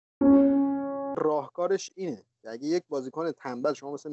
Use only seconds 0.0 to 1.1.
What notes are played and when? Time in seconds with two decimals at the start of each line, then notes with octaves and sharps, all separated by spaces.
0.21 C#4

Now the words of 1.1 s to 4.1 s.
راهکارش اینه. که اگه یک بازیکن تنبل شما مثل